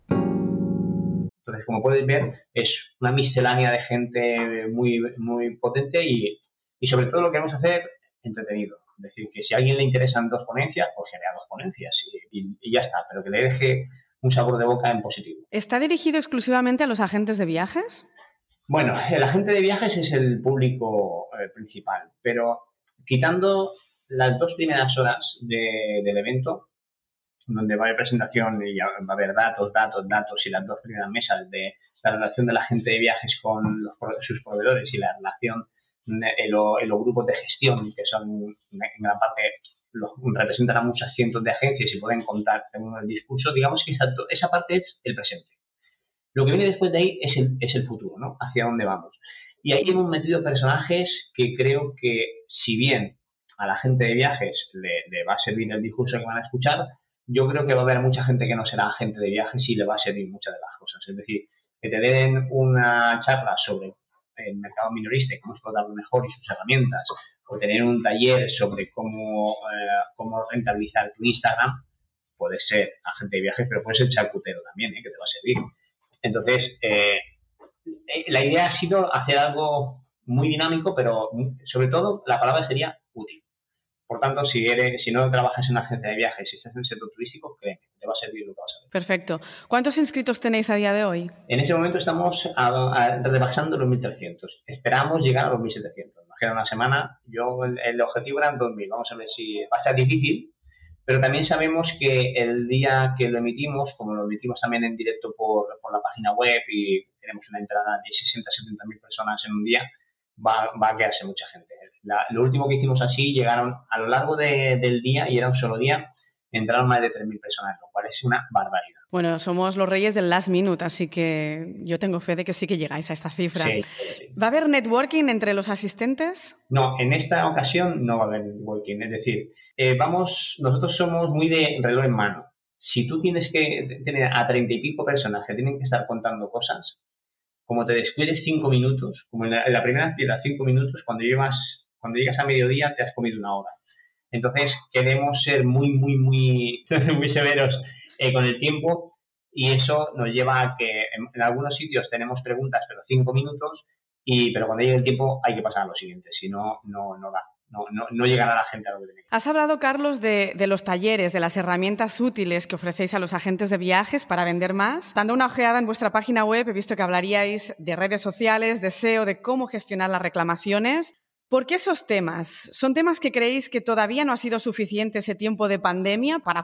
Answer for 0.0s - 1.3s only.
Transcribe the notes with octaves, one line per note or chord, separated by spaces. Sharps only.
E2 A2 F#3 G3 A#3 C#4